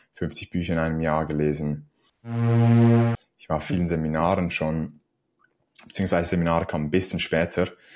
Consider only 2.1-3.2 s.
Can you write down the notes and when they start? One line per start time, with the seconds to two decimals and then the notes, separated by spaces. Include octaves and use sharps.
2.23 A#2